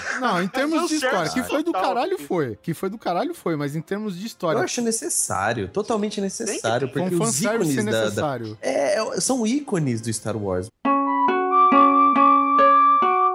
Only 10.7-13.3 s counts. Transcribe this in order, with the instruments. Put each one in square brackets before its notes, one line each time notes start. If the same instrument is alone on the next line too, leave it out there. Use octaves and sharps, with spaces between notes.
[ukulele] C#4
[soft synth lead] B5
[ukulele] F#4
[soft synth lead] D6
[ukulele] C#4
C#4
C#5
F#4